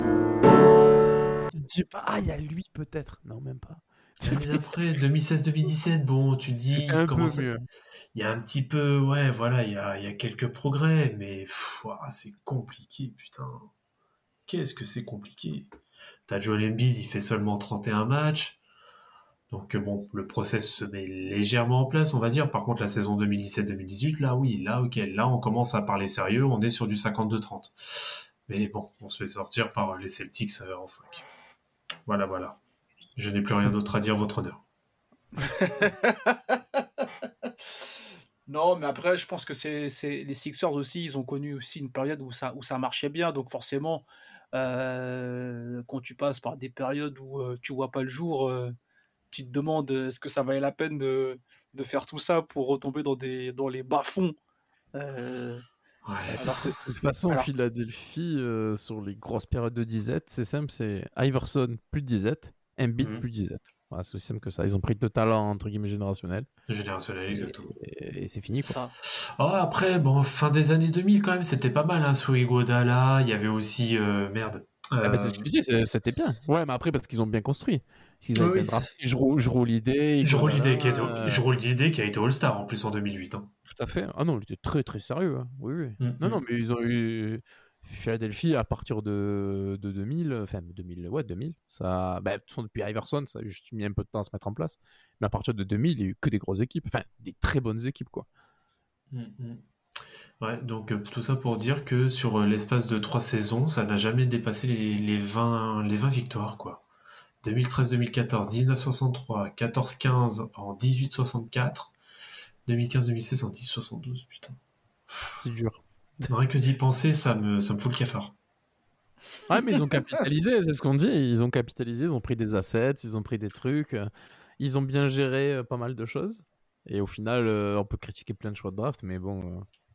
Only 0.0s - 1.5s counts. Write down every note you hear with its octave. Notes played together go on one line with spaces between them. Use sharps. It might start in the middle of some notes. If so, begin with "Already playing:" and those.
Already playing: A2 F3 A#3 D#4
D3 F#3 A3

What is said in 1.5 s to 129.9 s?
Tu te dis pas, ah, il y a lui peut-être. Non, même pas. Mais après 2016-2017, bon, tu te dis un comment peu ça- mieux. Il y a un petit peu, ouais, voilà, il y a, il y a quelques progrès, mais c'est compliqué, putain. Qu'est-ce que c'est compliqué. T'as Joel Embiid, il fait seulement 31 matchs. Donc euh, bon, le process se met légèrement en place, on va dire. Par contre, la saison 2017-2018, là, oui, là, ok, là, on commence à parler sérieux, on est sur du 52-30. Mais bon, on se fait sortir par les Celtics euh, en 5. Voilà, voilà. Je n'ai plus rien d'autre à dire, votre honneur. Non, mais après, je pense que les Sixers aussi, ils ont connu aussi une période où ça, marchait bien. Donc forcément, euh, quand tu passes par des périodes où euh, tu vois pas le jour, tu te demandes euh, est-ce que ça valait la peine de, de faire tout ça pour retomber dans, des, dans les bas-fonds. Euh, Ouais, alors que, De toute façon, Alors- Philadelphie, euh, sur les grosses périodes de disette, c'est simple, c'est Iverson plus de disette, Embiid Mhm. plus de disette. Voilà, c'est aussi simple que ça. Ils ont pris de talent, entre guillemets, générationnel. générationnel, exactement. Et, et c'est fini, c'est quoi. ça. Ah, après, bon, fin des années 2000 quand même, c'était pas mal, hein, sous Iguodala, il y avait aussi, euh, merde. Ah bah, Euh, c'est ce que je dis, c'est- c'était bien. Ouais, mais après, parce qu'ils ont bien construit. Oui, bien je, roule, je roule l'idée. je roule l'idée qui, a Iguodala, été- je roule l'idée qui a été All-Star en plus en 2008. Hein. Tout à fait. Ah non, il était très très sérieux. hein. Oui, oui. Mm, Non, mm. non, mais ils ont eu Philadelphie à partir de, de 2000, enfin 2000, ouais, 2000. Ça, bah, de toute façon, depuis Iverson, ça a juste mis un peu de temps à se mettre en place. Mais à partir de 2000, il y a eu que des grosses équipes, enfin des très bonnes équipes, quoi. Mm, mm. Ouais, donc euh, tout ça pour dire que sur euh, l'espace de trois saisons, ça n'a jamais dépassé les, les 20, les 20 victoires, quoi. 2013-2014, 1963, 14-15 en 18-64, 2015-2016 en 10-72, putain. C'est dur. Rien que d'y penser, ça me, ça me fout le cafard. Ouais, mais ils ont capitalisé, c'est ce qu'on dit. Ils ont capitalisé, ils ont pris des assets, ils ont pris des trucs. euh, Ils ont bien géré pas mal de choses. Et au final, on peut critiquer plein de choix de draft, mais bon,